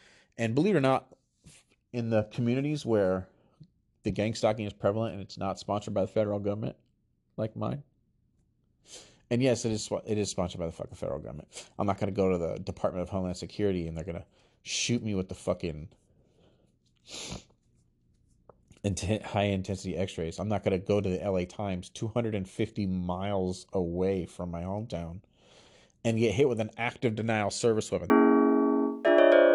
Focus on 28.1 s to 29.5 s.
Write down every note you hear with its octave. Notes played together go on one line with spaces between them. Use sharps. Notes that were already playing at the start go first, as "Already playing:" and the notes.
Already playing: A#3 C#4 E4 G#4
D4 F4 G#4 D5 E5
C#5 D#5
C5 D5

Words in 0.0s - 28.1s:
And believe it or not, in the communities where the gang stalking is prevalent and it's not sponsored by the federal government, like mine, and yes, it is it is sponsored by the fucking federal government. I'm not going to go to the Department of Homeland Security and they're going to shoot me with the fucking high intensity X-rays. I'm not going to go to the LA Times, 250 miles away from my hometown, and get hit with an active denial service weapon.